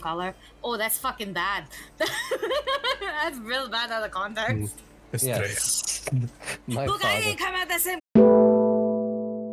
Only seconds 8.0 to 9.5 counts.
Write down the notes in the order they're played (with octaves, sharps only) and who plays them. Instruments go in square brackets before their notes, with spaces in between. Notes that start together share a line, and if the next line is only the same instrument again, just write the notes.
[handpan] A3 G4 B4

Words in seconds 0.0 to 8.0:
color? Oh, that's fucking bad. that's real bad out of context. Mm. Estrella. Yes. My Look, I didn't come out the same